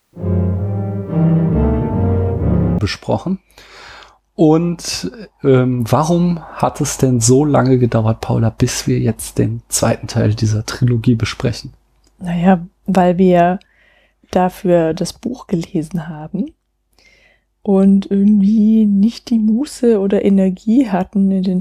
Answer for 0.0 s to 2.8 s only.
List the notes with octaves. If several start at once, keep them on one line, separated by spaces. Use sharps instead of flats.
F#2 F3 G#3
G#2 G3
G2 D#3 E3 G3
C#2 B2 D3 D#3 A3 A#3
G#1 F#2 B2 G3 A#3
F1 D2 G#2 C#3 F3 B3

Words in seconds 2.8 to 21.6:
besprochen. Und ähm, warum hat es denn so lange gedauert, Paula, bis wir jetzt den zweiten Teil dieser Trilogie besprechen? Naja, weil wir dafür das Buch gelesen haben und irgendwie nicht die Muße oder Energie hatten, in den